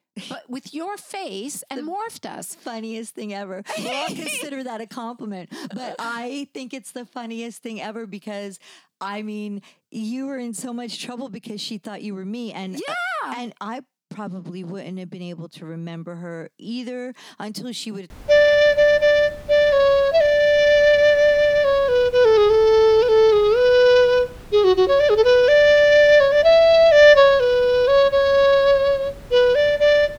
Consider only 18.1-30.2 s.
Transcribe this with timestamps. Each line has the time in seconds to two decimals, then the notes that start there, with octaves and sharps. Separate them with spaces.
18.29 D5
18.77 D5
19.01 D5
19.49 D5
19.72 C#5
20.13 E5
20.21 D5
21.64 C#5
21.88 B4
22.12 B4
22.25 A4
22.37 G#4
22.50 A4
23.02 B4
23.09 A4
23.32 G#4
23.56 B4
24.52 G#4
24.64 F#4
24.77 F#4
24.88 C#5
25.00 D5
25.09 G#4
25.17 A4
25.24 B4
25.48 D5
26.20 C#5
26.32 D5
26.44 E5
26.92 D5
27.16 C#5
27.40 B4
27.88 C#5
28.12 C#5
29.31 B4
29.55 D5
29.80 D5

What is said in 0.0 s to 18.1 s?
but with your face and morphed us. Funniest thing ever. Well, I'll consider that a compliment. But I think it's the funniest thing ever because I mean, you were in so much trouble because she thought you were me. And uh, Yeah. and I probably wouldn't have been able to remember her either until she would have